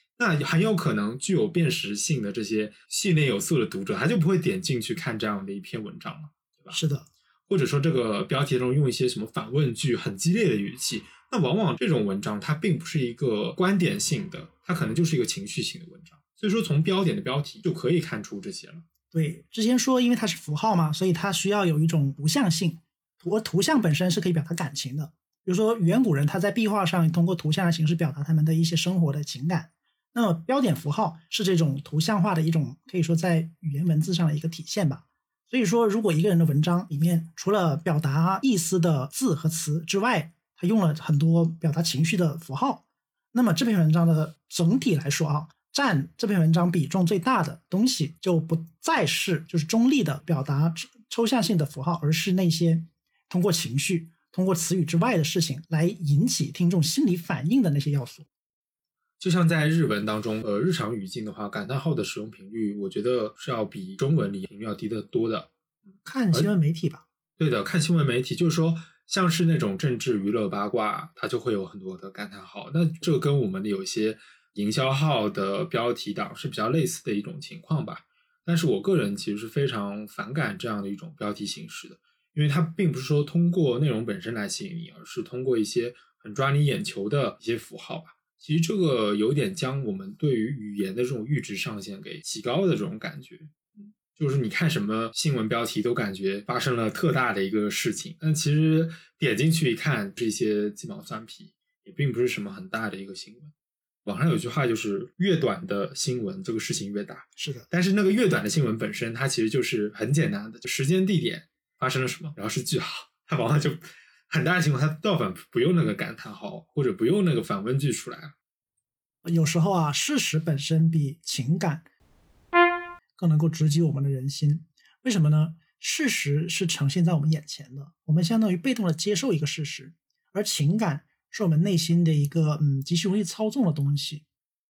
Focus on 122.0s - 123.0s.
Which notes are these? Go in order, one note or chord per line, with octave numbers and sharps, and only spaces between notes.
F4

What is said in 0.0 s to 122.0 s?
那很有可能具有辨识性的这些训练有素的读者，他就不会点进去看这样的一篇文章了，对吧？是的，或者说这个标题中用一些什么反问句、很激烈的语气，那往往这种文章它并不是一个观点性的，它可能就是一个情绪性的文章。所以说，从标点的标题就可以看出这些了。对，之前说因为它是符号嘛，所以它需要有一种图像性，图图像本身是可以表达感情的。比如说远古人他在壁画上通过图像的形式表达他们的一些生活的情感。那么标点符号是这种图像化的一种，可以说在语言文字上的一个体现吧。所以说，如果一个人的文章里面除了表达意思的字和词之外，他用了很多表达情绪的符号，那么这篇文章的整体来说啊，占这篇文章比重最大的东西就不再是就是中立的表达抽象性的符号，而是那些通过情绪、通过词语之外的事情来引起听众心理反应的那些要素。就像在日文当中，呃，日常语境的话，感叹号的使用频率，我觉得是要比中文里频率要低得多的。看新闻媒体吧。对的，看新闻媒体，就是说，像是那种政治、娱乐、八卦，它就会有很多的感叹号。那这跟我们的有一些营销号的标题党是比较类似的一种情况吧。但是我个人其实是非常反感这样的一种标题形式的，因为它并不是说通过内容本身来吸引你，而是通过一些很抓你眼球的一些符号吧。其实这个有点将我们对于语言的这种阈值上限给提高的这种感觉，就是你看什么新闻标题都感觉发生了特大的一个事情，但其实点进去一看，这些鸡毛蒜皮，也并不是什么很大的一个新闻。网上有句话就是越短的新闻，这个事情越大。是的，但是那个越短的新闻本身，它其实就是很简单的，就时间、地点发生了什么，然后是句号，它往往就。很大的情况，它倒反不用那个感叹号，或者不用那个反问句出来。有时候啊，事实本身比情感